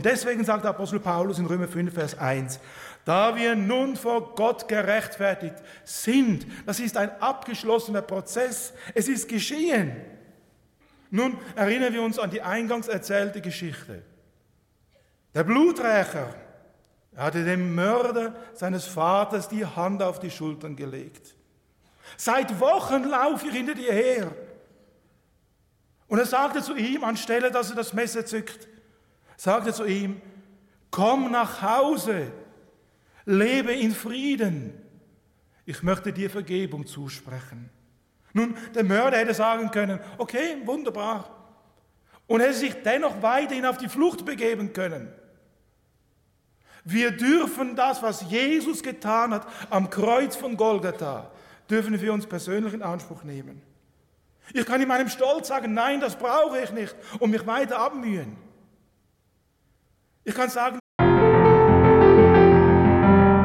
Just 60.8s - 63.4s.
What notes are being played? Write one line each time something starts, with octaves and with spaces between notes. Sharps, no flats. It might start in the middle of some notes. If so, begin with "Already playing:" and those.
F1 F4
F3 A4
F1
A4
F1
F2
F1 A4
F3 G4
F2 A4
F3 G4
F1
F2
F2
F2 G3
F1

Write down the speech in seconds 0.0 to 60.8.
deswegen sagt der Apostel Paulus in Römer 5, Vers 1, da wir nun vor Gott gerechtfertigt sind, das ist ein abgeschlossener Prozess, es ist geschehen. Nun erinnern wir uns an die eingangs erzählte Geschichte. Der Bluträcher hatte dem Mörder seines Vaters die Hand auf die Schultern gelegt. Seit Wochen laufe ich hinter dir her. Und er sagte zu ihm, anstelle dass er das Messer zückt, sagte zu ihm, komm nach Hause, lebe in Frieden. Ich möchte dir Vergebung zusprechen. Nun, der Mörder hätte sagen können, okay, wunderbar. Und hätte sich dennoch weiterhin auf die Flucht begeben können. Wir dürfen das, was Jesus getan hat am Kreuz von Golgatha, dürfen wir uns persönlich in Anspruch nehmen. Ich kann in meinem Stolz sagen, nein, das brauche ich nicht und mich weiter abmühen. Ich kann sagen,